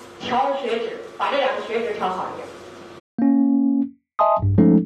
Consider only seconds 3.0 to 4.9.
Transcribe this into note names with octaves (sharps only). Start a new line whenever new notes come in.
A#3 C#4
D#5 E5 G#5 A5 C6 D#6
A#1 G2
F3 G#3 A3 C#4 D#4 A4